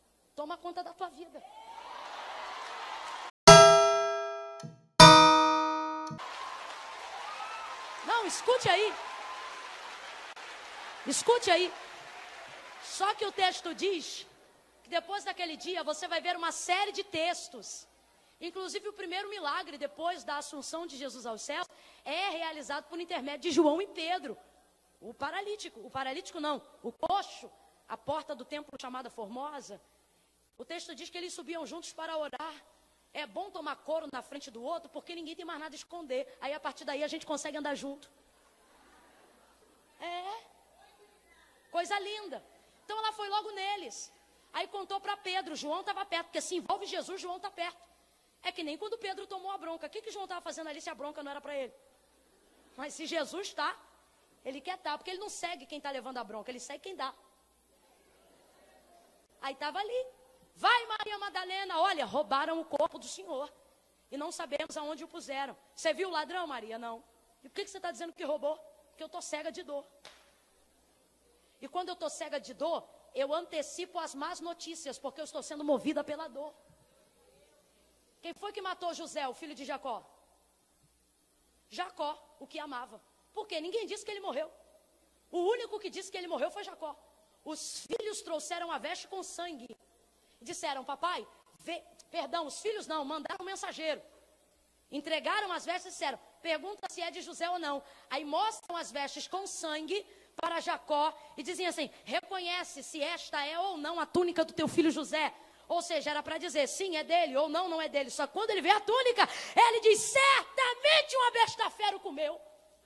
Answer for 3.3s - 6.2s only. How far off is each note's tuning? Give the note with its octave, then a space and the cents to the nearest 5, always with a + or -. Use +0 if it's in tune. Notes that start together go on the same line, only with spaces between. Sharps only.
G#4 -45 E5 +20 A#5 +10
D#4 +15 B4 +0 D6 +30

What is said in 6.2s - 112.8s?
Não, escute aí. Escute aí. Só que o texto diz que depois daquele dia você vai ver uma série de textos. Inclusive o primeiro milagre depois da assunção de Jesus aos céus é realizado por intermédio de João e Pedro. O paralítico, o paralítico não, o coxo, a porta do templo chamada Formosa. O texto diz que eles subiam juntos para orar. É bom tomar couro na frente do outro porque ninguém tem mais nada a esconder. Aí a partir daí a gente consegue andar junto. É. Coisa linda. Então ela foi logo neles. Aí contou para Pedro, João estava perto, porque se envolve Jesus, João está perto. É que nem quando Pedro tomou a bronca. O que, que João estava fazendo ali se a bronca não era para ele? Mas se Jesus está, ele quer estar, tá, porque ele não segue quem está levando a bronca, ele segue quem dá. Aí estava ali. Vai, Maria Madalena, olha, roubaram o corpo do Senhor. E não sabemos aonde o puseram. Você viu o ladrão, Maria? Não. E por que, que você está dizendo que roubou? Porque eu estou cega de dor. E quando eu estou cega de dor, eu antecipo as más notícias, porque eu estou sendo movida pela dor. Quem foi que matou José, o filho de Jacó? Jacó, o que amava. Por quê? Ninguém disse que ele morreu. O único que disse que ele morreu foi Jacó. Os filhos trouxeram a veste com sangue disseram, papai, vê, perdão, os filhos não, mandaram um mensageiro. Entregaram as vestes e disseram, pergunta se é de José ou não. Aí mostram as vestes com sangue para Jacó e dizem assim: reconhece se esta é ou não a túnica do teu filho José. Ou seja, era para dizer sim, é dele, ou não, não é dele. Só que quando ele vê a túnica, ele diz: certamente uma besta-fera o comeu.